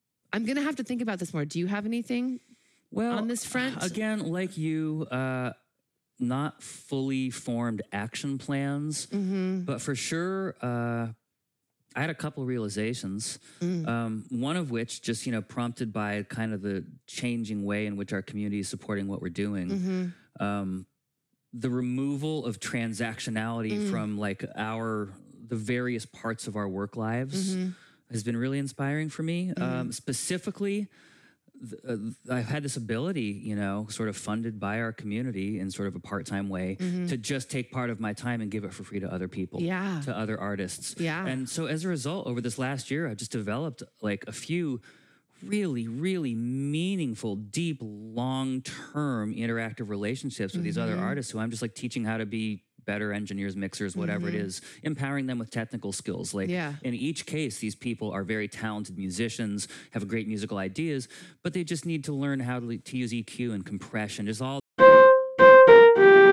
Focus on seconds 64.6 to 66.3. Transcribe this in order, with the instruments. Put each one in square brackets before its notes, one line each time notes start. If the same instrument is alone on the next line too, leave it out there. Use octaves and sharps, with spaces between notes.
[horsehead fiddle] C5
C5
A#4
G4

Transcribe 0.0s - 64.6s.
i'm gonna have to think about this more do you have anything Well, On this front? again, like you, uh, not fully formed action plans, Mm-hmm. but for sure, uh, I had a couple realizations. Mm. Um, one of which, just you know, prompted by kind of the changing way in which our community is supporting what we're doing. Mm-hmm. Um, the removal of transactionality Mm. from like our the various parts of our work lives Mm-hmm. Has been really inspiring for me. Mm-hmm. Um, specifically, uh, I've had this ability, you know, sort of funded by our community in sort of a part time way mm-hmm. to just take part of my time and give it for free to other people, Yeah. to other artists. Yeah. And so as a result, over this last year, I've just developed like a few really, really meaningful, deep, long term interactive relationships with these other mm-hmm. artists who I'm just like teaching how to be better engineers, mixers, whatever it is, empowering them with technical skills. Like Yeah. in each case, these people are very talented musicians, have great musical ideas, but they just need to learn how to, to use EQ and compression, just all